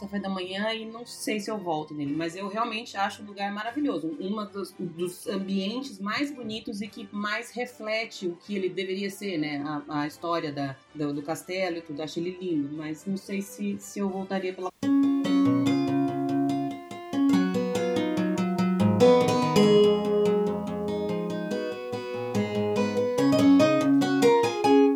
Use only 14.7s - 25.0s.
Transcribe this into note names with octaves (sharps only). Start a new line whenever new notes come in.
C#4
F4
F#3 C#4 C#5
B2
C#3 F4 F5
C#3
C#3
C#3
F4
F4
F4
C#4
F5
F#3 F#4 F#5
B3
F#3 F4 F5
D#4
F#3
F#3
F#3
G#2
F2 B3 B4
D#3
B3 B4
D#3
G#3 G#4
F2
F2
F2
F#3
F2
F2
D#4
F3
D#4
B3 F#4
B3
B3 F#4
A#2
G#2 G#3 G#4
G#2
G#2 B3 B4
B3
C#3 C#4 C#5
D#5
F#2 C#4 C#5
C#3 D#4 D#5
C#3
C#4 F#4 F#5
F4 A#4 A#5
F4 G#4 G#5
C#4 G#4 G#5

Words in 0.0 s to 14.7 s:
café da manhã e não sei se eu volto nele. Mas eu realmente acho o lugar maravilhoso. Um dos, dos ambientes mais bonitos e que mais reflete o que ele deveria ser, né? A, a história da, do, do, castelo e tudo. Acho ele lindo. Mas não sei se, se eu voltaria pela